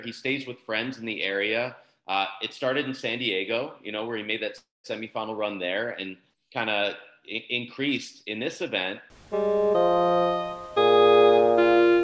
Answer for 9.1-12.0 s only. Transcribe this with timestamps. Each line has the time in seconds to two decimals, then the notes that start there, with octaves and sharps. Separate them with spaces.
9.32 G3 G#3
9.75 F3 D#5
10.77 A#2 G#4
11.58 F4